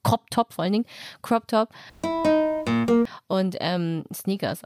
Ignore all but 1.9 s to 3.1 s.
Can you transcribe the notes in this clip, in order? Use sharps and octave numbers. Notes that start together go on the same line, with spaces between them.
E4
D#4
A#2
A#3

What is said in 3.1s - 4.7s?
und ähm, Sneakers.